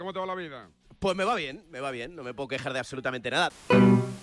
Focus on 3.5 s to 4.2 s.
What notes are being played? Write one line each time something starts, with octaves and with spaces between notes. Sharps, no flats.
B2 G3 B4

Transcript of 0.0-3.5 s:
¿Cómo te va la vida? Pues me va bien, me va bien, no me puedo quejar de absolutamente nada.